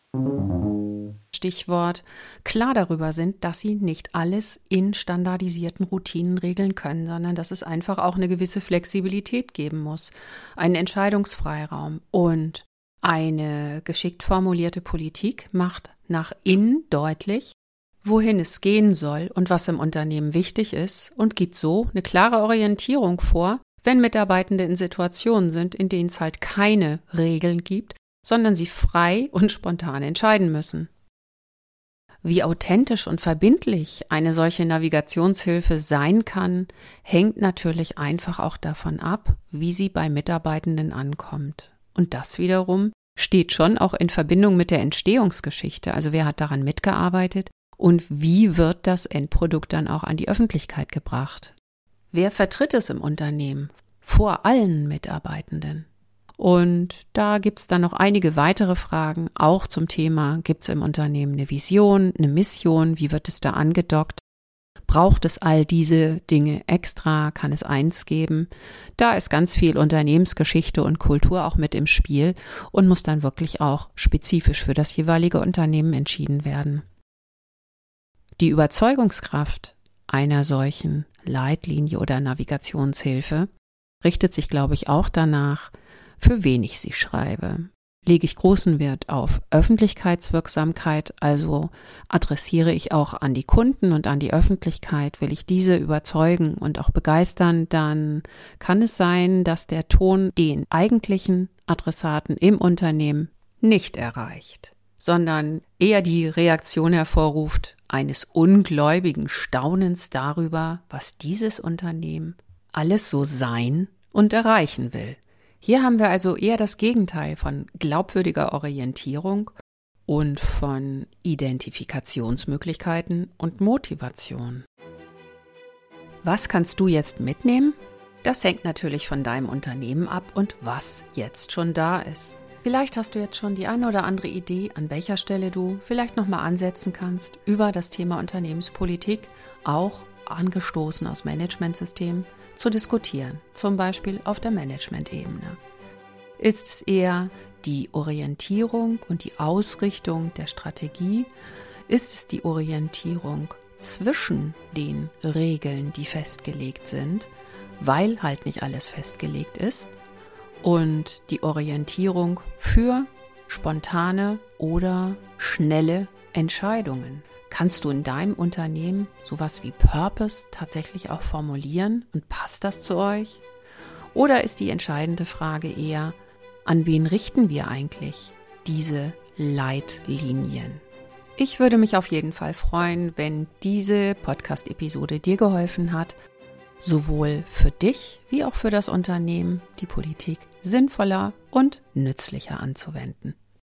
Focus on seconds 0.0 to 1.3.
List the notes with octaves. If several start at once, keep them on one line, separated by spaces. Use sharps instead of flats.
C3
C#3
G2
F2
G#2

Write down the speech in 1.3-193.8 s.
Stichwort, klar darüber sind, dass sie nicht alles in standardisierten Routinen regeln können, sondern dass es einfach auch eine gewisse Flexibilität geben muss, einen Entscheidungsfreiraum und eine geschickt formulierte Politik macht nach innen deutlich, wohin es gehen soll und was im Unternehmen wichtig ist und gibt so eine klare Orientierung vor, wenn Mitarbeitende in Situationen sind, in denen es halt keine Regeln gibt, sondern sie frei und spontan entscheiden müssen. Wie authentisch und verbindlich eine solche Navigationshilfe sein kann, hängt natürlich einfach auch davon ab, wie sie bei Mitarbeitenden ankommt. Und das wiederum steht schon auch in Verbindung mit der Entstehungsgeschichte. Also wer hat daran mitgearbeitet und wie wird das Endprodukt dann auch an die Öffentlichkeit gebracht? Wer vertritt es im Unternehmen? Vor allen Mitarbeitenden. Und da gibt es dann noch einige weitere Fragen, auch zum Thema, gibt es im Unternehmen eine Vision, eine Mission, wie wird es da angedockt? Braucht es all diese Dinge extra? Kann es eins geben? Da ist ganz viel Unternehmensgeschichte und Kultur auch mit im Spiel und muss dann wirklich auch spezifisch für das jeweilige Unternehmen entschieden werden. Die Überzeugungskraft einer solchen Leitlinie oder Navigationshilfe richtet sich, glaube ich, auch danach, für wen ich sie schreibe lege ich großen Wert auf Öffentlichkeitswirksamkeit, also adressiere ich auch an die Kunden und an die Öffentlichkeit, will ich diese überzeugen und auch begeistern, dann kann es sein, dass der Ton den eigentlichen Adressaten im Unternehmen nicht erreicht, sondern eher die Reaktion hervorruft eines ungläubigen Staunens darüber, was dieses Unternehmen alles so sein und erreichen will. Hier haben wir also eher das Gegenteil von glaubwürdiger Orientierung und von Identifikationsmöglichkeiten und Motivation. Was kannst du jetzt mitnehmen? Das hängt natürlich von deinem Unternehmen ab und was jetzt schon da ist. Vielleicht hast du jetzt schon die eine oder andere Idee, an welcher Stelle du vielleicht nochmal ansetzen kannst über das Thema Unternehmenspolitik, auch angestoßen aus Managementsystemen zu diskutieren, zum Beispiel auf der Management-Ebene. Ist es eher die Orientierung und die Ausrichtung der Strategie? Ist es die Orientierung zwischen den Regeln, die festgelegt sind, weil halt nicht alles festgelegt ist? Und die Orientierung für spontane oder schnelle Entscheidungen. Kannst du in deinem Unternehmen sowas wie Purpose tatsächlich auch formulieren und passt das zu euch? Oder ist die entscheidende Frage eher, an wen richten wir eigentlich diese Leitlinien? Ich würde mich auf jeden Fall freuen, wenn diese Podcast-Episode dir geholfen hat, sowohl für dich wie auch für das Unternehmen die Politik sinnvoller und nützlicher anzuwenden.